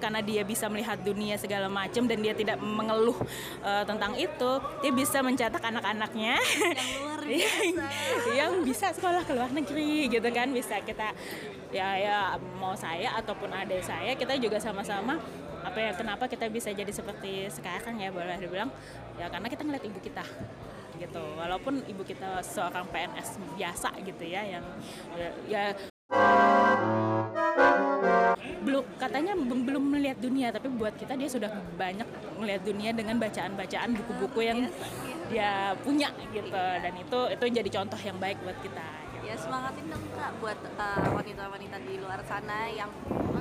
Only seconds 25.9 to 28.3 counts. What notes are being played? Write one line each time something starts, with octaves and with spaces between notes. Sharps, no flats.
G#2 A#3 C#4 G4 C5 B5
A2 F#3
E4 D#5
C#4 D4 F4 B4 C5
G3 C#4
F#3 A#3 G4 A#4 C5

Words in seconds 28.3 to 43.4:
belum katanya belum melihat dunia tapi buat kita dia sudah banyak melihat dunia dengan bacaan-bacaan buku-buku yang dia punya gitu. Dan itu itu jadi contoh yang baik buat kita gitu. ya semangatin dong kak buat uh, wanita-wanita di luar sana yang